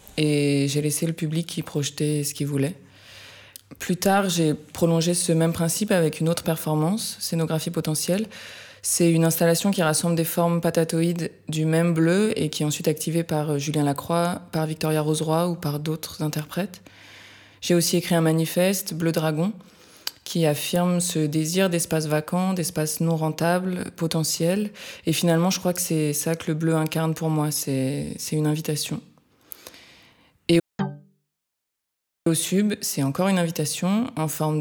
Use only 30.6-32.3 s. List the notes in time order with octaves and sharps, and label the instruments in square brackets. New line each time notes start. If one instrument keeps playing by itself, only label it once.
[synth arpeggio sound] D3 G3 D4 D#6 G6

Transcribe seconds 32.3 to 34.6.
au sub, c'est encore une invitation en forme